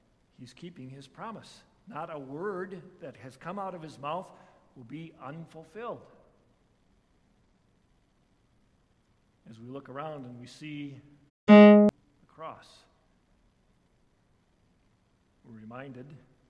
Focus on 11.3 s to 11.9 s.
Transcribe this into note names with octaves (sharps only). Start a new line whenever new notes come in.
G#3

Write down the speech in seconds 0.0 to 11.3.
he's keeping his promise. Not a word that has come out of his mouth will be unfulfilled. As we look around and we see